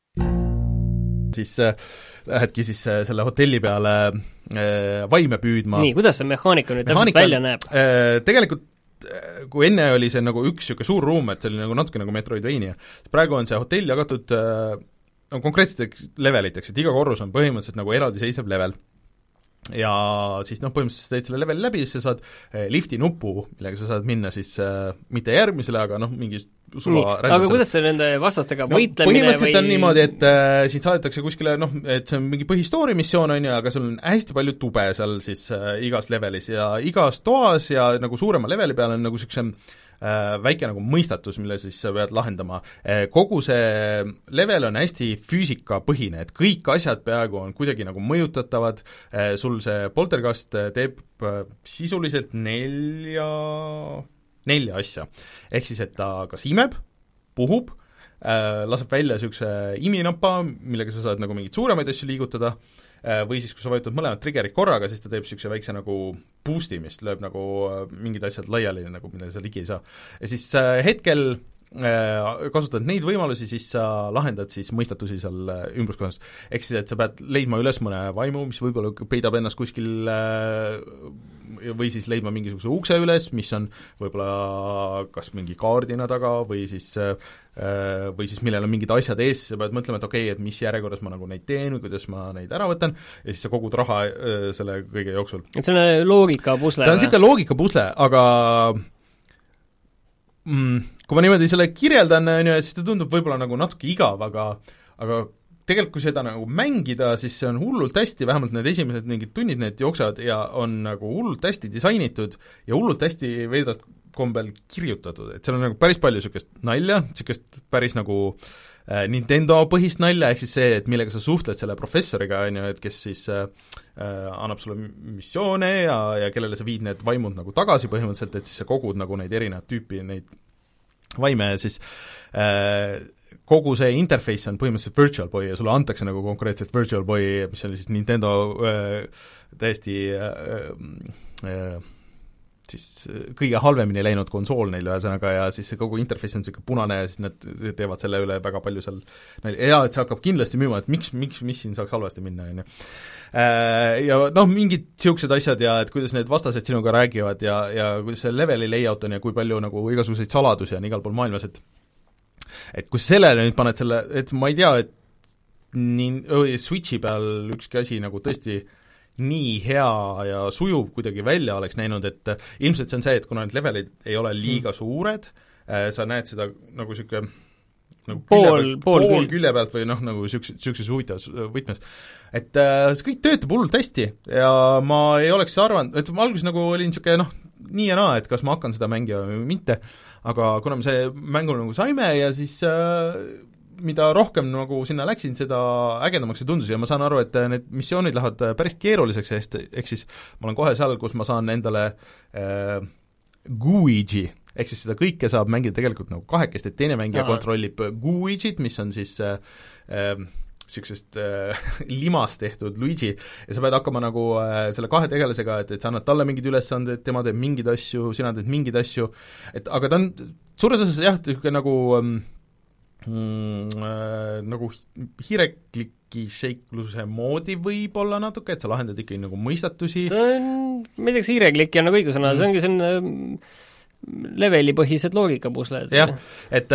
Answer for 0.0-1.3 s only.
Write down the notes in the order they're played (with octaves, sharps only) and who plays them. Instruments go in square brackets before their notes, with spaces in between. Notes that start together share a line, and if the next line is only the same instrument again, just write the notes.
[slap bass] A#1 A#2 F3